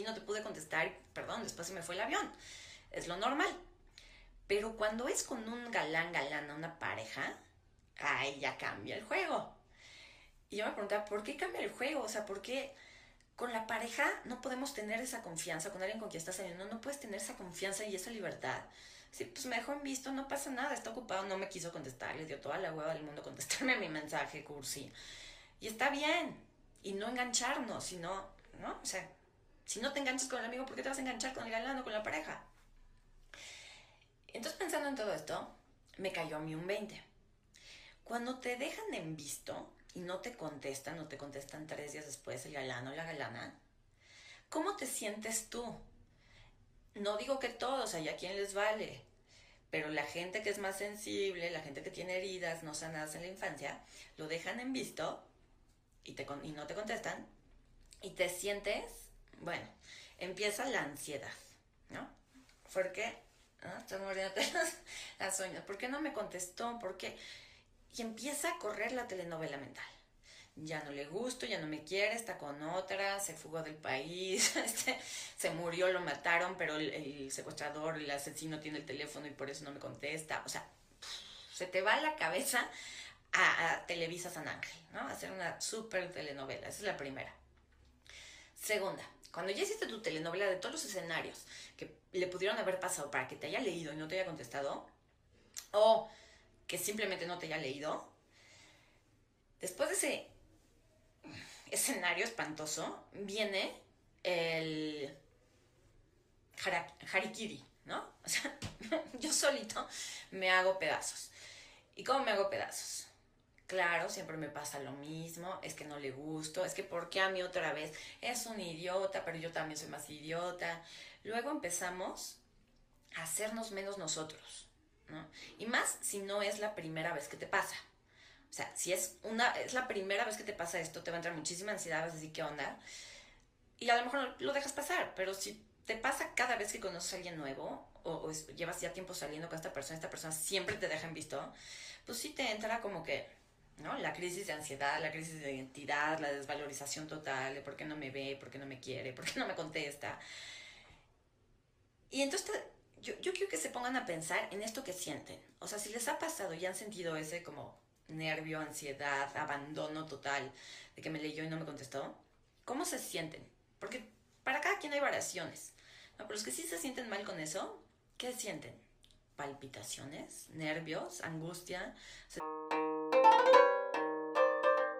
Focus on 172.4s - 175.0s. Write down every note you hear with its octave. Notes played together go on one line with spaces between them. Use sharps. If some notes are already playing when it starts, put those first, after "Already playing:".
Already playing: D#3
D#3
C4
A4
A#4
B4
C5
G3 B4 C#5
D#3
D#3 C5 D5
C5 D5
C4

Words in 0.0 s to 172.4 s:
no te pude contestar, perdón, después se me fue el avión. Es lo normal. Pero cuando es con un galán, galana, una pareja, ahí ya cambia el juego. Y yo me preguntaba, ¿por qué cambia el juego? O sea, ¿por qué con la pareja no podemos tener esa confianza? Con alguien con quien estás saliendo, no puedes tener esa confianza y esa libertad. Sí, pues me dejó en visto, no pasa nada, está ocupado, no me quiso contestar, le dio toda la hueva del mundo contestarme a mi mensaje, cursi. Y está bien. Y no engancharnos, sino, ¿no? O sea, si no te enganchas con el amigo, ¿por qué te vas a enganchar con el galán o con la pareja? Entonces, pensando en todo esto, me cayó a mí un 20 cuando te dejan en visto y no te contestan o te contestan tres días después el galano o la galana, ¿cómo te sientes tú? No digo que todos, hay a quien les vale, pero la gente que es más sensible, la gente que tiene heridas no sanadas en la infancia, lo dejan en visto y, te, y no te contestan y te sientes, bueno, empieza la ansiedad, ¿no? Porque ¿no? estás muriendo las, las uñas. ¿Por qué no me contestó? ¿Por qué? Y empieza a correr la telenovela mental. Ya no le gusto, ya no me quiere, está con otra, se fugó del país, este, se murió, lo mataron, pero el, secuestrador, el asesino tiene el teléfono y por eso no me contesta. O sea, se te va la cabeza a, Televisa San Ángel, ¿no? A hacer una súper telenovela. Esa es la primera. Segunda, cuando ya hiciste tu telenovela de todos los escenarios que le pudieron haber pasado para que te haya leído y no te haya contestado, o que simplemente no te haya leído, después de ese escenario espantoso, viene el, harikiri, ¿no? O sea, yo solito me hago pedazos. ¿Y cómo me hago pedazos? Claro, siempre me pasa lo mismo, es que no le gusto, es que ¿por qué a mí otra vez? Es un idiota, pero yo también soy más idiota. Luego empezamos a hacernos menos nosotros, Y más si no es la primera vez que te pasa. O sea, si es una es la primera vez que te pasa esto, te va a entrar muchísima ansiedad, vas a decir, ¿qué onda? Y a lo mejor lo dejas pasar, pero si te pasa cada vez que conoces a alguien nuevo o, llevas ya tiempo saliendo con esta persona, esta persona siempre te deja en visto, pues sí te entra como que ¿no? La crisis de ansiedad, la crisis de identidad, la desvalorización total de por qué no me ve, por qué no me quiere, por qué no me contesta. Y entonces yo, yo quiero que se pongan a pensar en esto que sienten. O sea, si les ha pasado y han sentido ese como nervio, ansiedad, abandono total de que me leyó y no me contestó, ¿cómo se sienten? Porque para cada quien hay variaciones. ¿no? Pero los que sí se sienten mal con eso, ¿qué sienten? palpitaciones, nervios, angustia, se